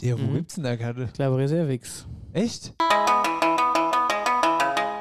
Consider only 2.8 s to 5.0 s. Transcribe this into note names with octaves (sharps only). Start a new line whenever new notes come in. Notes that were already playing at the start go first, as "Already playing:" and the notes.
Already playing: E4
G#3
B3
E3
E3
B3
E3
B3
G#3
B3
E3
C#3
G#3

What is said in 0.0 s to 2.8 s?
Ja, wo Mhm. gibt's denn da Karte? Ich glaube, Reservix. Echt?